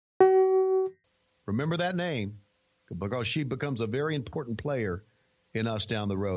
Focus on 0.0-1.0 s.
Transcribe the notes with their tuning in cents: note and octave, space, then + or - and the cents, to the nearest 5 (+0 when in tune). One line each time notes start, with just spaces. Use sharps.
F#4 +40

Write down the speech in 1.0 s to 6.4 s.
Remember that name because she becomes a very important player in us down the road.